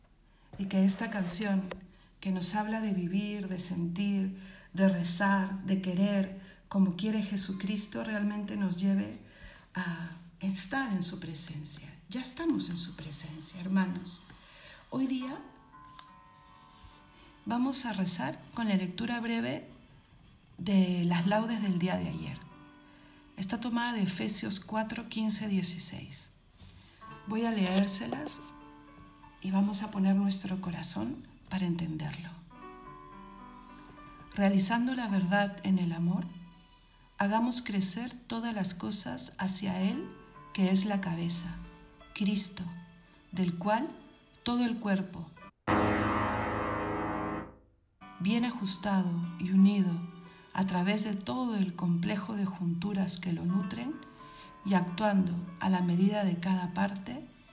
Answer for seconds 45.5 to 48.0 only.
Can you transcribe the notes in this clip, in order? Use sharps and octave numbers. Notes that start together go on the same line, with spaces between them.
A1 E2 G#2